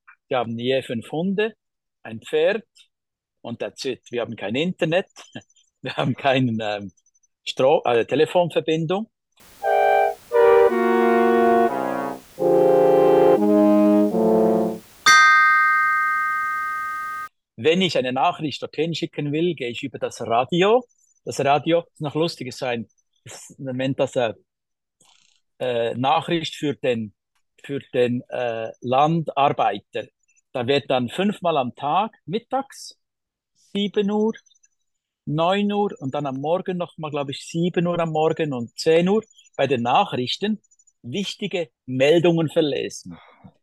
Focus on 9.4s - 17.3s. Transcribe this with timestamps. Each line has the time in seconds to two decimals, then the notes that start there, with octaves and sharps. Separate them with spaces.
9.64 G#4 A#4 D5 E5 F#5 G5
10.33 G4 A#4 B4 D5
10.69 A#3 F4 F#4
11.68 C2 C#3
12.40 D3 F3 F4 G4 G#4 C5
13.38 G#3 D#4
14.12 A2 F3 F#3 A3
15.06 D#6 G6 A#6 C7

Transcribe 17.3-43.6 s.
Wenn ich eine Nachricht dorthin schicken will, gehe ich über das Radio. Das Radio ist noch lustig, ist so ein, man nennt das äh, äh, Nachricht für den, für den äh, Landarbeiter. Da wird dann fünfmal am Tag mittags 7 Uhr, 9 Uhr und dann am Morgen nochmal, glaube ich, 7 Uhr am Morgen und 10 Uhr bei den Nachrichten wichtige Meldungen verlesen.